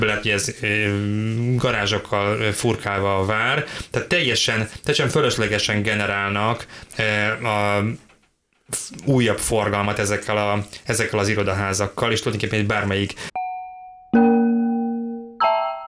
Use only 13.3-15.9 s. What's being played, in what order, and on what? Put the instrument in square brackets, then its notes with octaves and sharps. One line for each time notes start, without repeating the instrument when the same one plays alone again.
[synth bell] F#5
A#3 A#4 G5
E5 G5 A5 A#5 E6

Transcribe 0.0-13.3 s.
ez garázsokkal furkálva a vár, tehát teljesen, teljesen fölöslegesen generálnak a újabb forgalmat ezekkel, a, ezekkel az irodaházakkal, és tulajdonképpen egy bármelyik